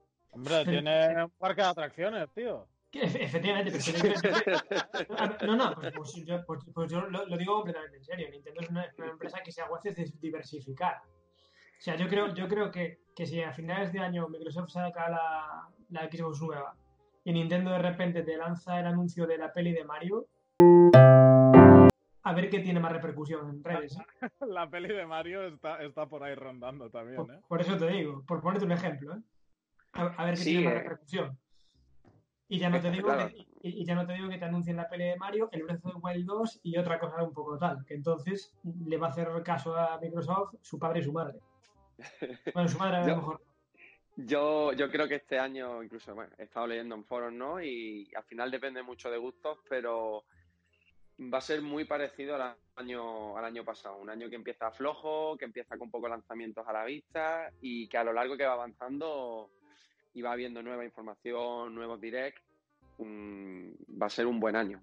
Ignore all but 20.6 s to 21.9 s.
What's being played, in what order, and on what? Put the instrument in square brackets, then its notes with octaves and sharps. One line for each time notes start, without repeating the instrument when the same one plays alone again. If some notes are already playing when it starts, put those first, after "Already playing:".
Already playing: [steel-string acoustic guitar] F3
C3
[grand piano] G2 F3 C4 G4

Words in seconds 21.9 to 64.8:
a ver qué tiene más repercusión en redes. ¿eh? La peli de Mario está, está por ahí rondando también, ¿eh? Por, por eso te digo, por ponerte un ejemplo, ¿eh? A, a ver qué Sí, tiene más eh. repercusión. Y ya no te digo Claro. que, y, ya no te digo que te anuncien la peli de Mario, el Breath of the Wild 2 y otra cosa un poco tal, que entonces le va a hacer caso a Microsoft su padre y su madre. Bueno, su madre a lo mejor. Yo, yo creo que este año, incluso, bueno, he estado leyendo en foros, ¿no? Y al final depende mucho de gustos, pero va a ser muy parecido al año, al año pasado. Un año que empieza flojo, que empieza con pocos lanzamientos a la vista y que a lo largo que va avanzando y va habiendo nueva información, nuevos direct, mm, va a ser un buen año.